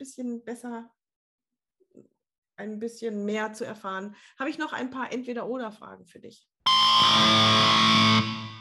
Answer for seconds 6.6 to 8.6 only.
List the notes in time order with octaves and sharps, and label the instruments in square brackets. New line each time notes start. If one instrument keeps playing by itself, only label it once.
[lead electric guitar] A2 C6